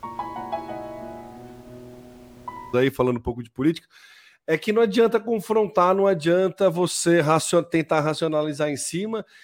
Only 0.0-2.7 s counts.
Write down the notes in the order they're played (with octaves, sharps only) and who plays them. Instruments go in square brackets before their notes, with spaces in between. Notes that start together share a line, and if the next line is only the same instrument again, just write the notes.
[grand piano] A#2 A#5 C#6
G#5 B5
A#2 F#5 A#5
E5 G#5
A#2 D#5 F#5
A#2
B2
B2
B2
B2
B5
A#5